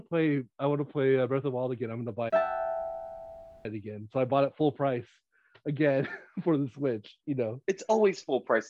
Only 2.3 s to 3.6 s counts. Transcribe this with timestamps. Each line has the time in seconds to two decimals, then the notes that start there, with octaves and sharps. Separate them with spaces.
2.32 E5 F#5 G5 A5